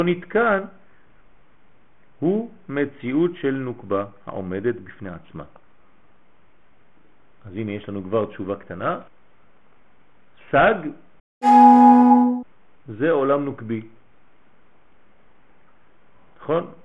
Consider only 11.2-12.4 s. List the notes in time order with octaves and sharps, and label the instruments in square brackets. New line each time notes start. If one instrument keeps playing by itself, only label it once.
[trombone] B3 [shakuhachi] G#5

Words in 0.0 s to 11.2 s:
נתקן הוא מציאות של נוקבה העומדת בפני עצמה. אז הנה יש לנו כבר תשובה קטנה. סג